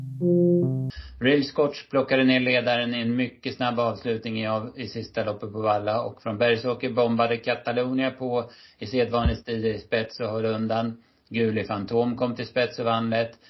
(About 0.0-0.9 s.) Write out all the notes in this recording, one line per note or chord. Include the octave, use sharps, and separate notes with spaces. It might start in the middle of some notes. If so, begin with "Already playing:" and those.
Already playing: C3 D#3
F3 F#3
C3